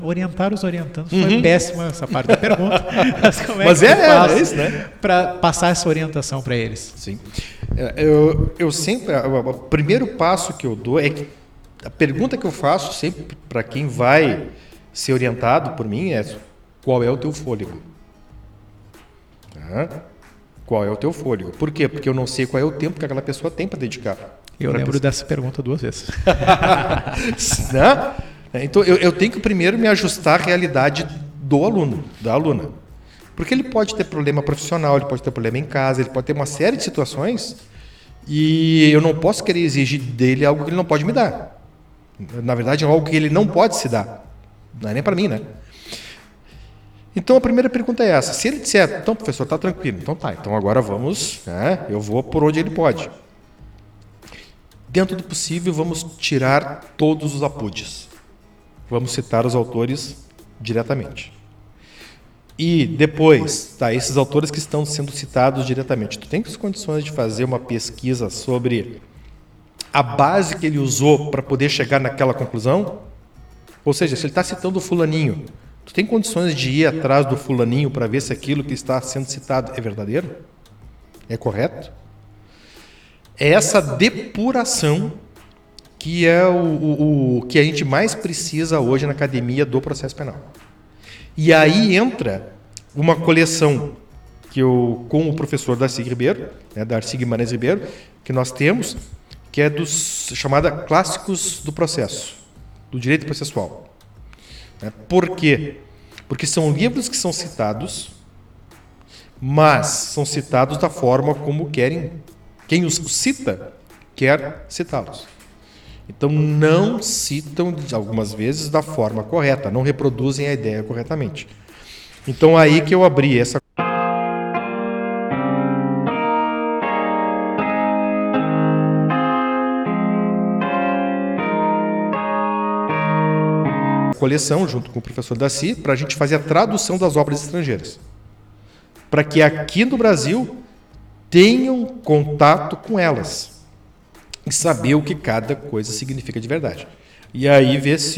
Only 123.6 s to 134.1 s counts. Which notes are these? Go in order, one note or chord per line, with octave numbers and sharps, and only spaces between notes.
F3 A#3 F4 G#4 C5
G3 A#3 F4
C#3 G3 C4
A#3 D#4 A#4
G3 A#3 D#4 G#4 C#5
G#3 C4 D#4 G#4
D#3 G#3 C4
C4 F4 G#4 C5
F3 G#3 C4
G3 C#4 F4 C5
F3 G#3 D#4 A#4
G#3 D#4 G#4 C#5
D#3 G#3 D#4 A#4 C#5
C#3 G#3 D#4